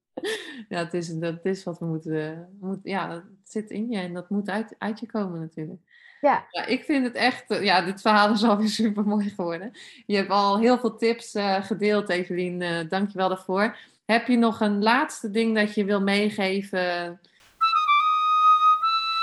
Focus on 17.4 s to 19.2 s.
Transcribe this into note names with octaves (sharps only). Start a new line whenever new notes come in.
E6
D#6
D6
D#6
E6